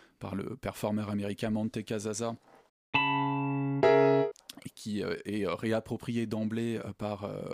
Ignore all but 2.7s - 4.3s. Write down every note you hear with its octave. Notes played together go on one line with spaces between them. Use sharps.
C#3 A5 B5
C#3 G#4 A#4 E5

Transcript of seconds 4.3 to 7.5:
et qui est réapproprié d'emblée par